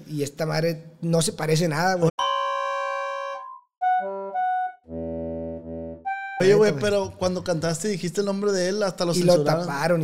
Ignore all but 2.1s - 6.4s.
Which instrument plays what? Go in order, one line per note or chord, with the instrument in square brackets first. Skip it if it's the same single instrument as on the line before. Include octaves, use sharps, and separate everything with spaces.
[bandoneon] C#5 G5 [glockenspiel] B5 C6
[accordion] F#5
G3
F#5
E2
E2
G5